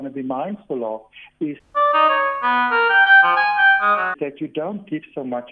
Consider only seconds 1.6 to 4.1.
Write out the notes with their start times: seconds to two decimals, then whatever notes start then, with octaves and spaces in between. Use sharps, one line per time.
1.76 D5
1.93 D#4
2.09 C#5
2.42 B3
2.71 A#4
2.90 G5
3.06 G5
3.23 F3
3.37 G#5
3.58 G5
3.81 G#3
3.97 F#3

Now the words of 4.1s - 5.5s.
that you don't give so much